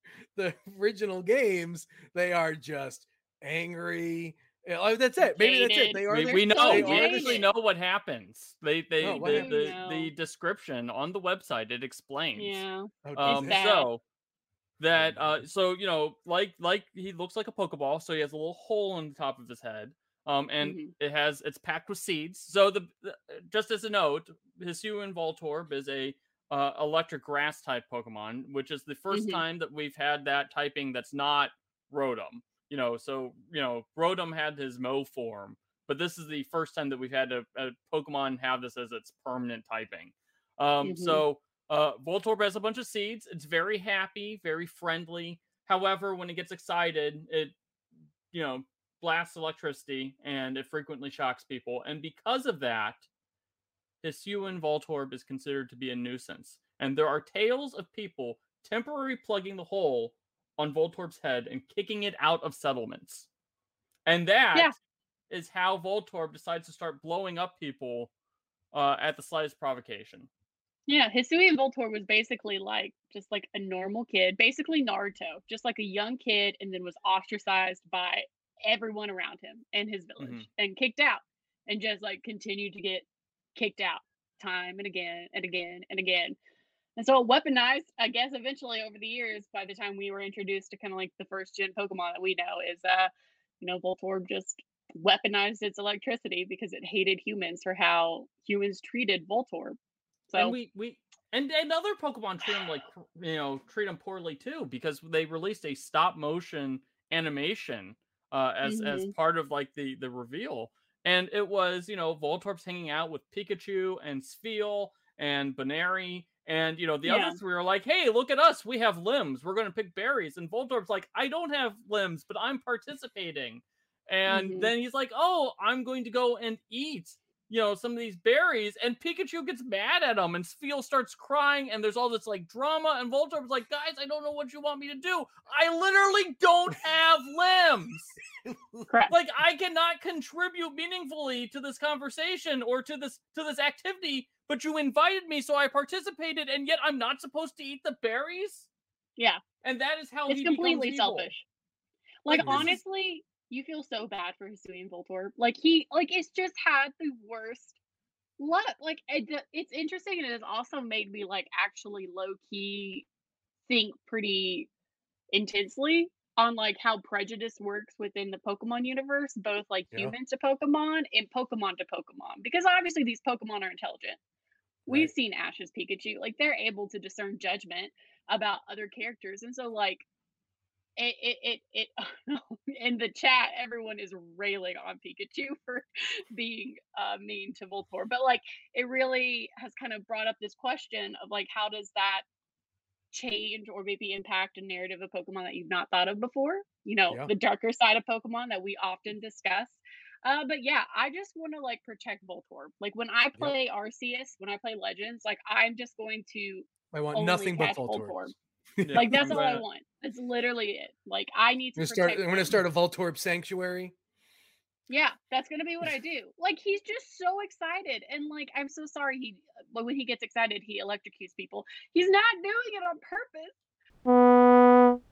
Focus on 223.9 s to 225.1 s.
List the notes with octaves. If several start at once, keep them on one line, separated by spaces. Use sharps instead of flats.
B3